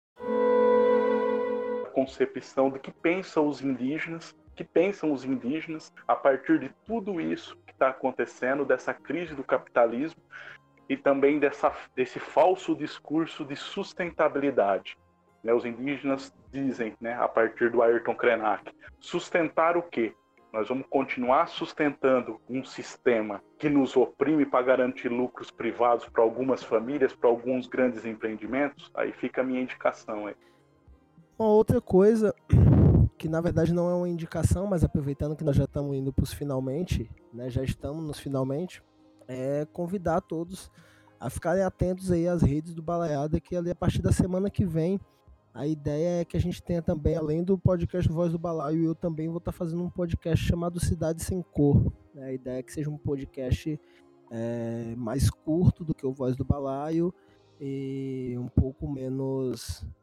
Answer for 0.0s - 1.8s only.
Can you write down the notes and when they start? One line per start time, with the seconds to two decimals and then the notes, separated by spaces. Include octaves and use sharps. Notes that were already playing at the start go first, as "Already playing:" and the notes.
0.22 A3 C4 B4